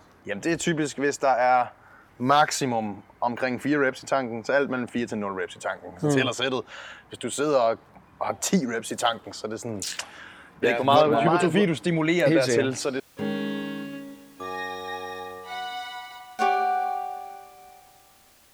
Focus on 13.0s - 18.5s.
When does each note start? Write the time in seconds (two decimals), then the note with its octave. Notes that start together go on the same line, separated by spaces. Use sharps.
13.19 D#3 G#3 C#4
14.40 F#2 G#5 D6 A#6
15.45 F#5 B5
16.39 G4 C#5 D5 F#5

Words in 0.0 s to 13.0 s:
Jamen det er typisk, hvis der er maksimum omkring 4 reps i tanken, så alt mellem 4 til 0 reps i tanken. Så tæller sættet. Hvis du sidder og og har 10 reps i tanken, så er det sådan... Det er ikke, hvor meget hvor meget- hypertrofi du stimulerer Helt dertil, så det er